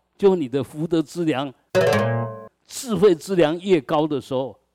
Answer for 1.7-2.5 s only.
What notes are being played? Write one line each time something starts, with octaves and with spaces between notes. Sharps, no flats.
F#3
E3
D3
G#2
A#2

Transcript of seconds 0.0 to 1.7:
就你的福德之良、